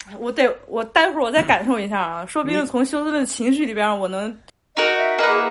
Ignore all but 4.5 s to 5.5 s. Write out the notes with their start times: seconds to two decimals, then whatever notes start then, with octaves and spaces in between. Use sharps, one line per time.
4.76 D#4 F#4 A#4 D#5
4.98 E5
5.19 A#3 E4 B4 D#5 F#5
5.29 G#4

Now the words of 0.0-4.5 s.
我得我待会儿我再感受一下啊，说不定从休斯顿的情绪里边，我能